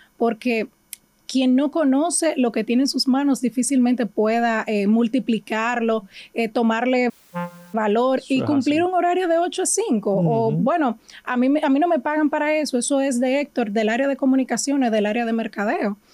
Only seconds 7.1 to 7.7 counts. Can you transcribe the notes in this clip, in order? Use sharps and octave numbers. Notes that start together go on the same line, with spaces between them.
F3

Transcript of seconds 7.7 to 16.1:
valor eso y cumplir un horario de 8 a 5. Uh -huh. O bueno, a mí, a mí no me pagan para eso, eso es de Héctor, del área de comunicaciones, del área de mercadeo.